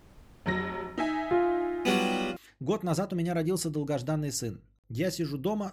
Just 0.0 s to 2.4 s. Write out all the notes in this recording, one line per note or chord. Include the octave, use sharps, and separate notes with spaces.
F1 F#3 A#6
D#4 E5 G#5
F4
F#3 G3 B3